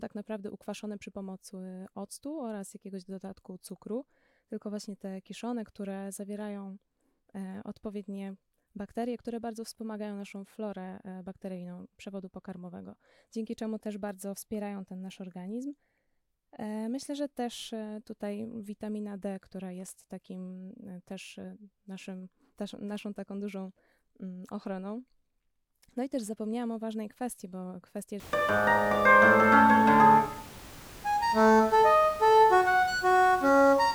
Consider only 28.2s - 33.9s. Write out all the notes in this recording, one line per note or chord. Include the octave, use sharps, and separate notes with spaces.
D5
G#2
A#5
D6
C5
A2
A4
C#4
C#5
D3
G#4
G#5
A#5
A3
A4
D#5
A4
F#4
F#5
F#6
F#4
C#4
A#5